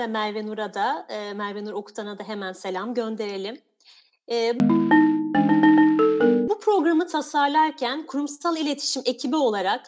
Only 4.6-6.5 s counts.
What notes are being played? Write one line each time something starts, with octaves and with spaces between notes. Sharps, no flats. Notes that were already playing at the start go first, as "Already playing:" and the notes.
Already playing: D#3 G#3 B3
E4
D#4
E3 G#3 C#4 D4
D#4
D#4
D#4
A4
G3 B3 D4 A#4